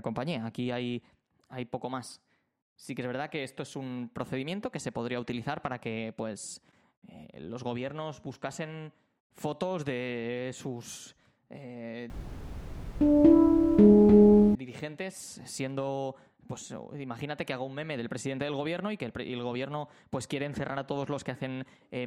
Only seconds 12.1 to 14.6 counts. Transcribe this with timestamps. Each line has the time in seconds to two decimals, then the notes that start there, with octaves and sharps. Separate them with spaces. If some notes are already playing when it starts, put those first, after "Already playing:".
13.01 D4
13.25 E4
13.79 G#3
14.09 G#3